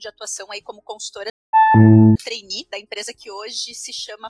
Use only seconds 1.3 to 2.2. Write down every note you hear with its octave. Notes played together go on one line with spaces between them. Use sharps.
A5
A2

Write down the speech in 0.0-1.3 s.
de atuação aí como consultora